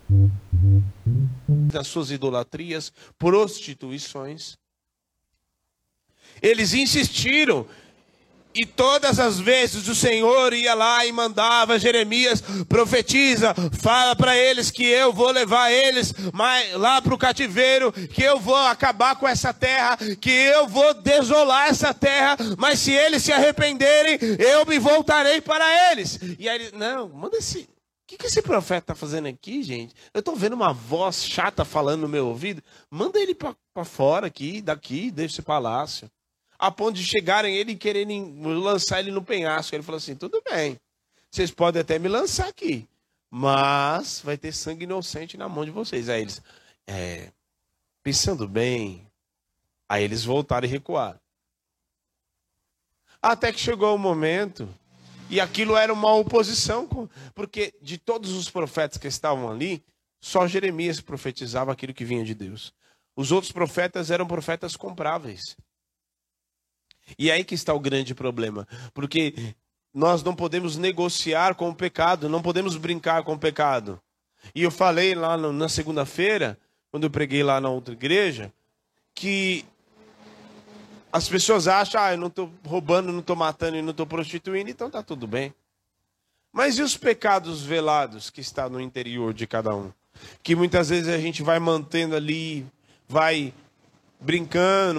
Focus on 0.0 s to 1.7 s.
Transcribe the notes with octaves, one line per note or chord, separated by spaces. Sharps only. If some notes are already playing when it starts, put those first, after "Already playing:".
G2
F2
G2
A#2
C3
D3